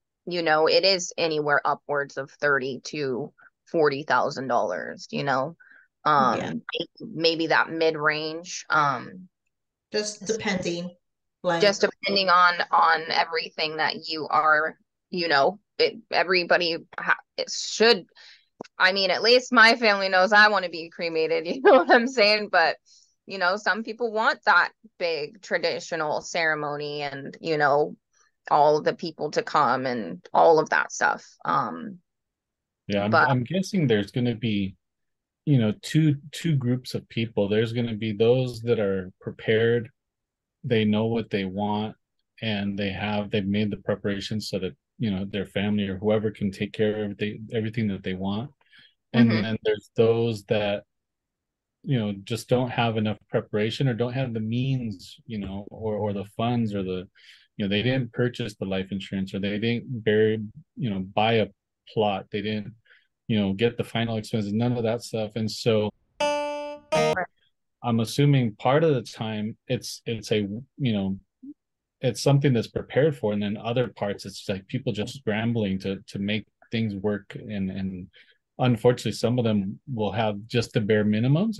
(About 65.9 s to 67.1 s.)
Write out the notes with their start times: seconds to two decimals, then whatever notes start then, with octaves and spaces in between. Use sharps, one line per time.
66.21 D4
66.92 D#3 A#3 D#4